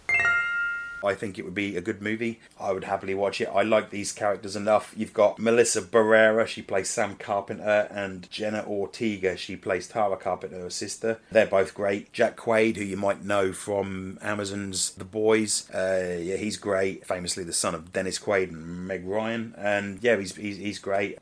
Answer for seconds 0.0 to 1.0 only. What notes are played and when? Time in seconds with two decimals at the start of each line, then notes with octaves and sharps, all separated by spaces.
0.09 C7
0.14 E7
0.20 A#6
0.25 F6